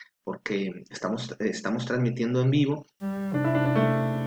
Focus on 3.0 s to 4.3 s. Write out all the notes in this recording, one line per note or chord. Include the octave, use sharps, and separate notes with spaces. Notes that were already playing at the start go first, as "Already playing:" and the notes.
Already playing: G3
C3 D4
E4
D4
D4
A3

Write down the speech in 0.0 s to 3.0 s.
porque estamos, estamos transmitiendo en vivo